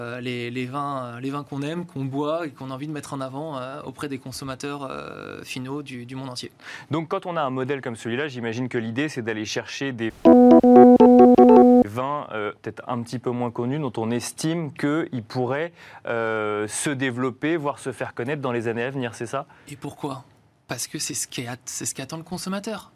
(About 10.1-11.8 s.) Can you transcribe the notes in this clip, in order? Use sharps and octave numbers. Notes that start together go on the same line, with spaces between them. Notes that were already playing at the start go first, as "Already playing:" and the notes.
B3 E4
E4
B3
F#4
B3 A4
F#4
B3 F#4
A4
F#4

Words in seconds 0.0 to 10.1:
les, les, vins, les vins qu'on aime, qu'on boit et qu'on a envie de mettre en avant auprès des consommateurs euh, finaux du, monde entier. Donc quand on a un modèle comme celui-là, j'imagine que l'idée c'est d'aller chercher des